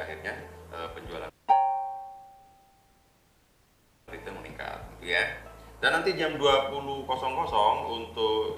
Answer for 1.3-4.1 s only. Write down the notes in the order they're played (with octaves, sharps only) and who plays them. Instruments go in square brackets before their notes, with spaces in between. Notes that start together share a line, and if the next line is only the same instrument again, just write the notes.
[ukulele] C#5 G5 A#5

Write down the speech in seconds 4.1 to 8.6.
retail meningkat, gitu ya. Dan nanti jam 20.00 untuk